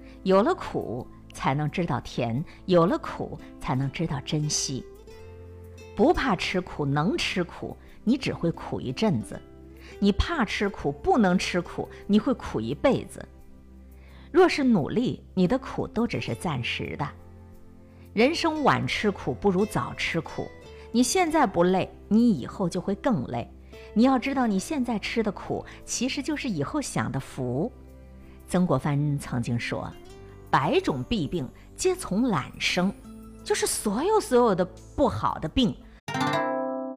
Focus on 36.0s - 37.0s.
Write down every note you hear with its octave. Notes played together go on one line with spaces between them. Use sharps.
A#4
C4
D4
C4
E4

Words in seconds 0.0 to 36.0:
有了苦才能知道甜，有了苦才能知道珍惜。不怕吃苦，能吃苦，你只会苦一阵子；你怕吃苦，不能吃苦，你会苦一辈子。若是努力，你的苦都只是暂时的。人生晚吃苦不如早吃苦。你现在不累，你以后就会更累。你要知道，你现在吃的苦，其实就是以后享的福。曾国藩曾经说：“百种弊病皆从懒生。”就是所有所有的不好的病，